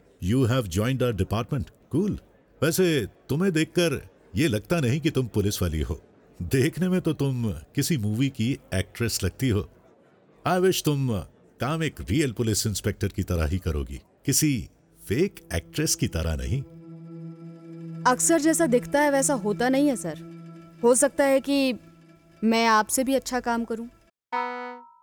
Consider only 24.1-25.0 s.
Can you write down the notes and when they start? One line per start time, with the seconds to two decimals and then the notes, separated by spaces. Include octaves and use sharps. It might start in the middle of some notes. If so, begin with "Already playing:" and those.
24.33 B3 A#5 B5 E6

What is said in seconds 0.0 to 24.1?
you have joined our department cool वैसे तुम्हें देखकर ये लगता नहीं कि तुम पुलिस वाली हो देखने में तो तुम किसी मूवी की एक्ट्रेस लगती हो आई विश तुम काम एक रियल पुलिस इंस्पेक्टर की तरह ही करोगी किसी फेक एक्ट्रेस की तरह नहीं अक्सर जैसा दिखता है वैसा होता नहीं है सर हो सकता है कि मैं आपसे भी अच्छा काम करूं